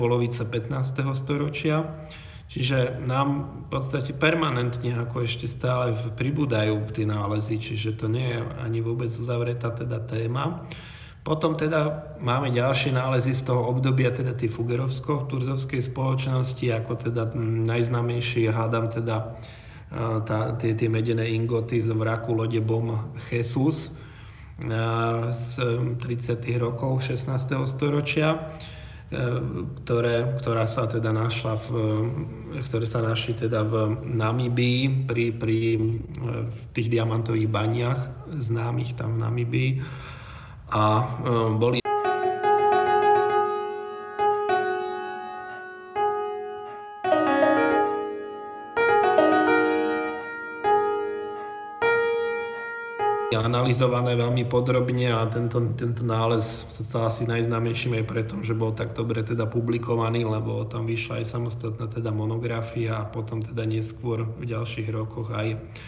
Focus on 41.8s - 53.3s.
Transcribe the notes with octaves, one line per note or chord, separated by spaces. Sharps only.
G#4
F#4
F#4
G#4
G#4
F#4
G#4
G#4
F#4
G#4
G#4
F#4
G#4
F#4
D#4
C#4
D#4
A#4
G#4
A#4
G#4
F#4
D#4
F#4
A#4
G#4
A#4
G#4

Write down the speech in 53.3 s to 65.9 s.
analyzované veľmi podrobne a tento, tento nález sa stal asi najznámejším aj preto, že bol tak dobre teda publikovaný, lebo tam vyšla aj samostatná teda monografia a potom teda neskôr v ďalších rokoch aj